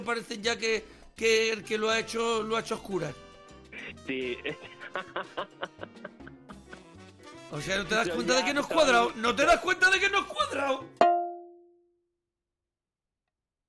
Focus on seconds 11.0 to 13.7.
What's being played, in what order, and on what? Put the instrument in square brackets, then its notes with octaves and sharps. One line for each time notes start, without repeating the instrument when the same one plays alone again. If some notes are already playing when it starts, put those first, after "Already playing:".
[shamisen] F4 D#5 F5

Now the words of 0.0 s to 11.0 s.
parecen ya que, que el que lo ha hecho lo ha hecho oscuras? Sí, O sea, ¿no te das Yo cuenta ya de que no es cuadrado? ¿No te das cuenta de que no es cuadrado?